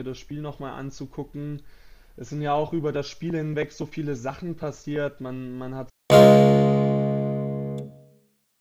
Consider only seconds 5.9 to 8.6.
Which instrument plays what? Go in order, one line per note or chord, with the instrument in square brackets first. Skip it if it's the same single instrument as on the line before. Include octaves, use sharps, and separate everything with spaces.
[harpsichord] C#2 G#3 F4